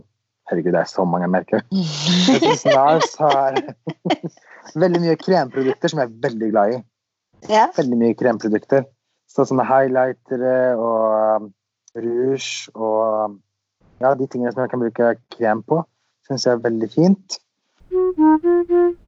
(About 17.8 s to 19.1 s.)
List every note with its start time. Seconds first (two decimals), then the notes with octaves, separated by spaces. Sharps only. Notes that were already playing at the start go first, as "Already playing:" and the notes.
17.92 F#4
18.17 D#4
18.43 F4
18.69 F4